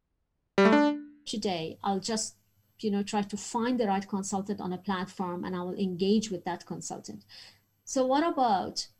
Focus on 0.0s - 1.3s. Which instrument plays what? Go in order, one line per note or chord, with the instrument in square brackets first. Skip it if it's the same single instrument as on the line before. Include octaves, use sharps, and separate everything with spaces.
[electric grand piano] G3
A3
D4